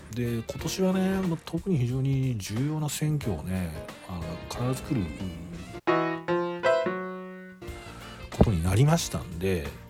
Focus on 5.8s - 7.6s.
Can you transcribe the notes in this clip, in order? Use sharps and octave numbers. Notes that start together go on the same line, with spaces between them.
E3 F#4 D#5
F3
B4 C5 E5
F#3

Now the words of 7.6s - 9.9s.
ことになりましたんで